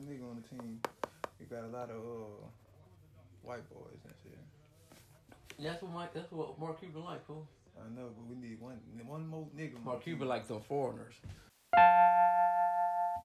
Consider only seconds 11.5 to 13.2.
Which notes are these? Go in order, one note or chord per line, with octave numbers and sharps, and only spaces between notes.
F5 A5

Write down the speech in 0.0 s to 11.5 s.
nigga on the team. We got a lot of uh, white boys and shit. That's what Mike. That's what Mark Cuban like, fool. I know, but we need one one more nigga. on Mark the Cuban team. like some foreigners.